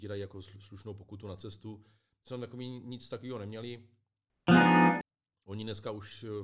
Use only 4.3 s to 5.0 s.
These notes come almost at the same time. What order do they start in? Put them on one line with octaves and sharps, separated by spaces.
F3 B3 G#3 D#4 D4